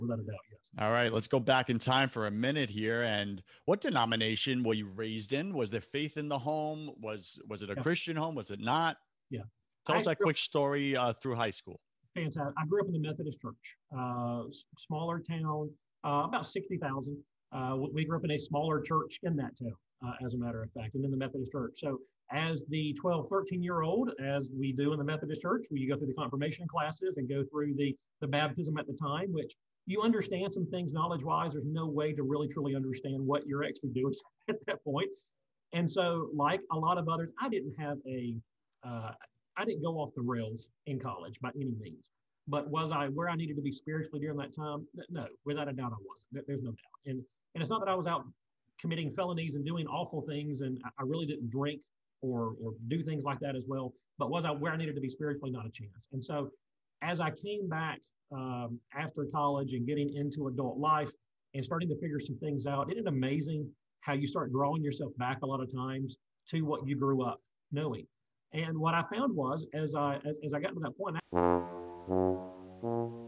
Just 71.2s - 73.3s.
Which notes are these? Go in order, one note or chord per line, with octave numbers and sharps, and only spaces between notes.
F2
F#2
A#2